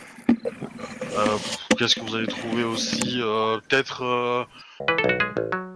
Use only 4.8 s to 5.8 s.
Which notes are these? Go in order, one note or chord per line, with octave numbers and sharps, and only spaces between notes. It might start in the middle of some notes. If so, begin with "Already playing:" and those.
Already playing: C#2
E3 B4
A4
B1
F#4
G#3 G#4
A1
F#3